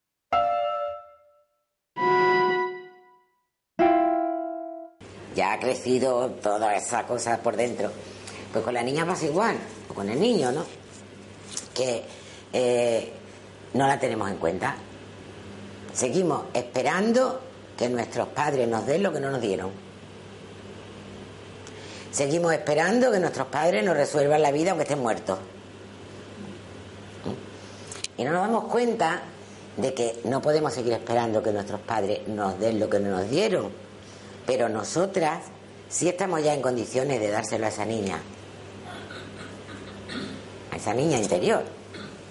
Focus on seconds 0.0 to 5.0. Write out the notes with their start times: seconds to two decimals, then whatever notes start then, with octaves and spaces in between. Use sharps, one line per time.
0.33 D5 F5 E6
2.00 F#4 B5
3.79 E4 F4 G5